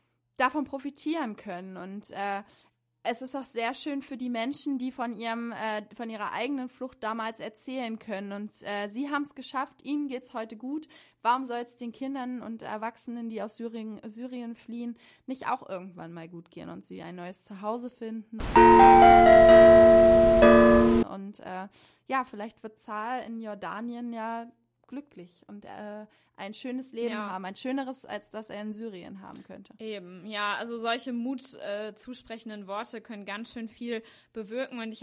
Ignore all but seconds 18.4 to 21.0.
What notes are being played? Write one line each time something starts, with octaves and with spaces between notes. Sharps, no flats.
A#3 F4 A4 A#5
G5
F5
E5
A#3 F4 A4 E5
A#3 F4 A4 D5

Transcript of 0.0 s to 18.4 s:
davon profitieren können. Und äh, es ist auch sehr schön für die Menschen, die von ihrem, äh, von ihrer eigenen Flucht damals erzählen können. Und äh, sie haben es geschafft, ihnen geht's heute gut. Warum soll es den Kindern und Erwachsenen, die aus Syrien, Syrien fliehen, nicht auch irgendwann mal gut gehen und sie ein neues Zuhause finden?